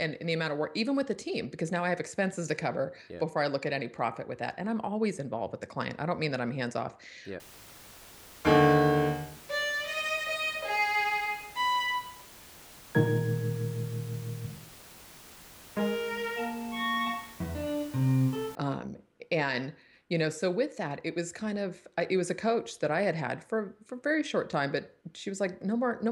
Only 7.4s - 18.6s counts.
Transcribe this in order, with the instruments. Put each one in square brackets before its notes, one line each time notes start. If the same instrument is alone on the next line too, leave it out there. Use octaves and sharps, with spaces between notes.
[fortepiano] D#2 D3
[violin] D5
D#5
D#5
G#4
B5
[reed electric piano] A#2 D#3 G#3 A#4 G#6
[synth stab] G#3 [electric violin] A#4
[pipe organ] A#3 A5
[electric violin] C#6 A#6
[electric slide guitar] E2
D4
C3
A4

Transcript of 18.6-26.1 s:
Um, and you know, so with that, it was kind of it was a coach that I had had for for a very short time, but she was like, no more, no